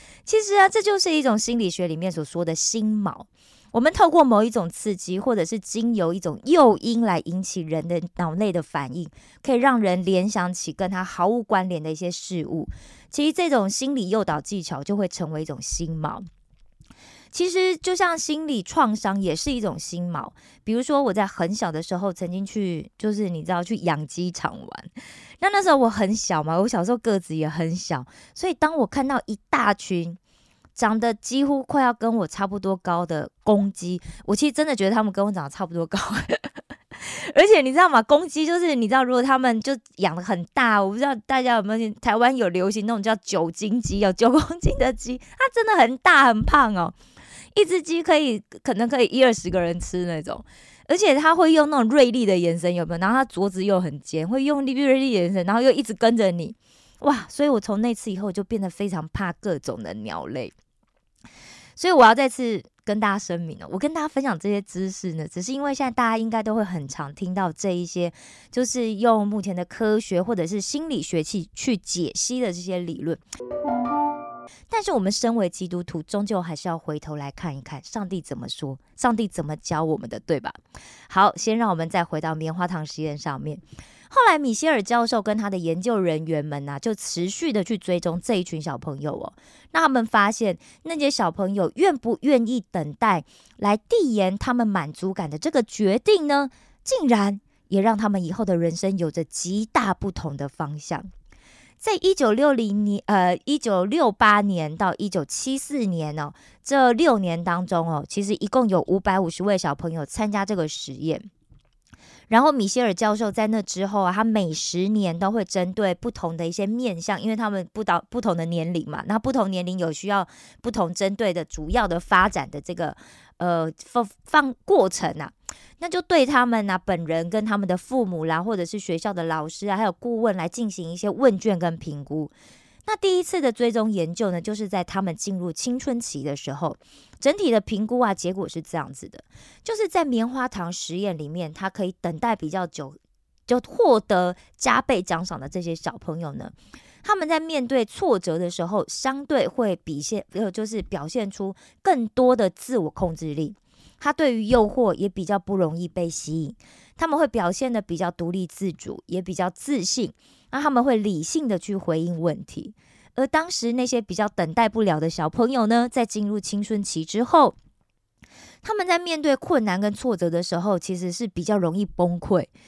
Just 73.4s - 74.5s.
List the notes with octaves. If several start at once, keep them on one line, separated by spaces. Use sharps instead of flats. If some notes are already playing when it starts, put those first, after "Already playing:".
Already playing: F#4 B4
D5
D4
B3 F5
D4 D6